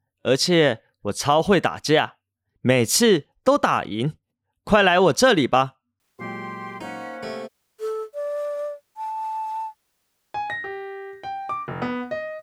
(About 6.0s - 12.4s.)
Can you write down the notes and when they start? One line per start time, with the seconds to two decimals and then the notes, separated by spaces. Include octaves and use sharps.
6.19 A#2 F#3 G#3 G4 C6
6.81 A#3 C#4 D#4 C5 F#5
7.23 C3 A3
7.80 A4
8.14 D5
8.97 A5
10.34 G#5
10.50 A#6
10.64 G4
11.23 G5
11.49 D6
11.68 F1
11.82 B3
12.11 D#5